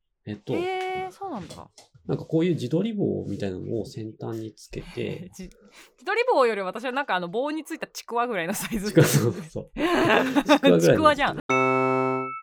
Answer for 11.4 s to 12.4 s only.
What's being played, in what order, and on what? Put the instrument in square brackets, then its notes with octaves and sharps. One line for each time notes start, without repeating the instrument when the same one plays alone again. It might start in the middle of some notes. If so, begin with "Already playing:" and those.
[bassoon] C3 [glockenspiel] E6 C#7 E7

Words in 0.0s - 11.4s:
えっと、へえそうなんだ。なんかこういう自撮り棒みたいなのを先端につけて、 じ自撮り棒より私はなんかあの棒についたちくわぐらいのサイズ。そうそうそう。ちくわじゃん。